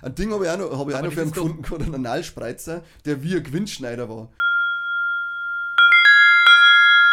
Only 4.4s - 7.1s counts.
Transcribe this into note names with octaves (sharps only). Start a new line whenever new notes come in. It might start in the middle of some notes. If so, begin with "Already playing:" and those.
Already playing: F6
F6
C7
G#6
F6